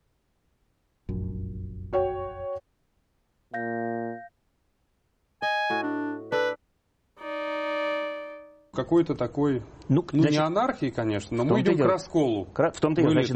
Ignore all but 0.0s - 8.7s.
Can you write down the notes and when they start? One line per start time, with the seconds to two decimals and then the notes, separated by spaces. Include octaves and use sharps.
1.09 F1 A#1 F#2
1.93 F#4 C#5 G5
3.54 A#2 F5 G6 A#6
5.42 D#5 G#5
5.70 A2 F#4
5.83 D4
6.32 D4 A4 B4
7.20 D#4 D5